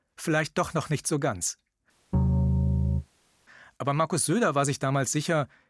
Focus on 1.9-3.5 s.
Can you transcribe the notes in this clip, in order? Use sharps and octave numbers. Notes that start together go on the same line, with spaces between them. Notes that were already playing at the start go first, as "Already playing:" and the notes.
D#2 C3 F#3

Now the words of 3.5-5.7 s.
Aber Markus Söder war sich damals sicher,